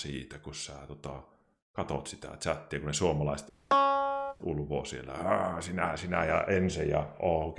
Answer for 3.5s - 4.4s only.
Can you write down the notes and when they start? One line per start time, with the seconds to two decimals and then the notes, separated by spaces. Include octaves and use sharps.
3.71 C#4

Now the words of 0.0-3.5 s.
siitä, kun sä tota, katot sitä chattia, kun ne suomalaiset